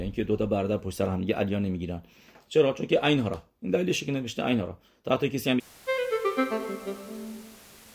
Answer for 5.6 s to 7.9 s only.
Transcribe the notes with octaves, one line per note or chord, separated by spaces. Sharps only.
C5
B4
A4
G4
C4
A3
G3
G3
A3